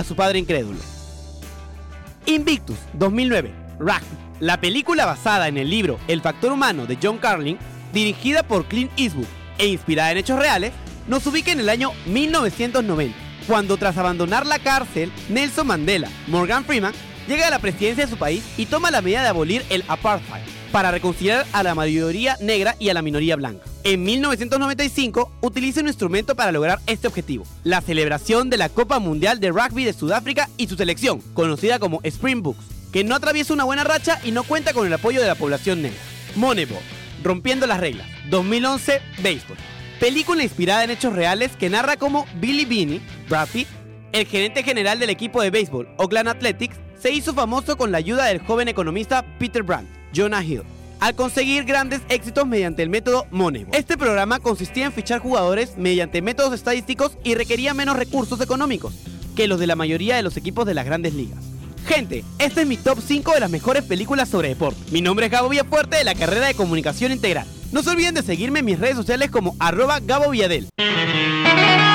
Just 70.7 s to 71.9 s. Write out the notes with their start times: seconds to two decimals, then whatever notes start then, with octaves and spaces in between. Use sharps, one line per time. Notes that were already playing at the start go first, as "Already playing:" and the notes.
70.79 G#3
70.90 F#3
70.95 E3
71.07 E3
71.13 D#3
71.46 E4
71.57 F#4
71.63 G#4
71.68 F#4
71.79 G#4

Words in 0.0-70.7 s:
su padre incrédulo. Invictus 2009, Rugby. La película basada en el libro El factor humano de John Carlin, dirigida por Clint Eastwood e inspirada en hechos reales, nos ubica en el año 1990, cuando tras abandonar la cárcel, Nelson Mandela, Morgan Freeman, llega a la presidencia de su país y toma la medida de abolir el apartheid para reconciliar a la mayoría negra y a la minoría blanca. En 1995 utiliza un instrumento para lograr este objetivo, la celebración de la Copa Mundial de Rugby de Sudáfrica y su selección, conocida como Springboks, que no atraviesa una buena racha y no cuenta con el apoyo de la población negra. Moneyball, Rompiendo las reglas, 2011, Béisbol. Película inspirada en hechos reales que narra cómo Billy Beanie, Brad el gerente general del equipo de béisbol Oakland Athletics, se hizo famoso con la ayuda del joven economista Peter Brandt, Jonah Hill, al conseguir grandes éxitos mediante el método Moneyball. Este programa consistía en fichar jugadores mediante métodos estadísticos y requería menos recursos económicos que los de la mayoría de los equipos de las grandes ligas. Gente, este es mi top 5 de las mejores películas sobre deporte. Mi nombre es Gabo Villafuerte de la carrera de Comunicación Integral. No se olviden de seguirme en mis redes sociales como arroba Gabo Villadel.